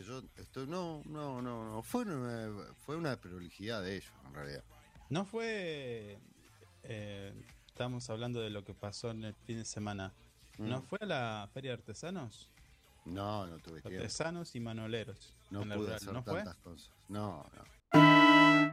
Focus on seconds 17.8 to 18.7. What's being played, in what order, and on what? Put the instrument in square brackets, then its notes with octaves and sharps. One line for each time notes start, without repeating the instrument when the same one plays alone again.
[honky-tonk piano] D#3 [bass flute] D4 [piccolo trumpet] E5 [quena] B5